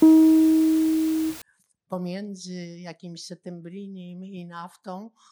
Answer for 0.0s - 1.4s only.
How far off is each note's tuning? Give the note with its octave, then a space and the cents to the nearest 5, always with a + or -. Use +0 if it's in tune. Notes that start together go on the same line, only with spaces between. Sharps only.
D#4 +35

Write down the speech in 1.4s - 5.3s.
pomiędzy jakimś Settembrinim i Naftą,